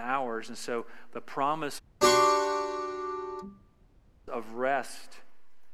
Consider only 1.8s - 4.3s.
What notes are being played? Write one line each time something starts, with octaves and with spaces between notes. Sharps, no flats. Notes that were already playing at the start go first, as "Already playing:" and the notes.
D4 F#4 G4 G5 C6 C#6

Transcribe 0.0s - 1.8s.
ours. And so the promise